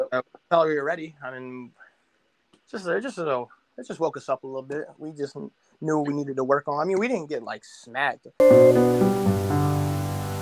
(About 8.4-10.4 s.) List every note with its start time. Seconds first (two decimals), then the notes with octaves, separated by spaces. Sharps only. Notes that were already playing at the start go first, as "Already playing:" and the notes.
Already playing: D4 C5
8.51 B2
8.75 B3
9.01 G3
9.26 G2
9.50 D3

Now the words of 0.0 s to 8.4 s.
Yep. felt like we were ready. I mean, just it just a, it just woke us up a little bit. We just knew we needed to work on. I mean, we didn't get like smacked.